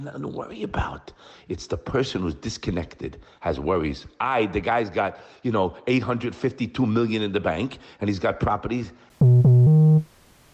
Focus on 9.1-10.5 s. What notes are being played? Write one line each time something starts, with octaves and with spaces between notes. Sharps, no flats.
B2
B2
D#3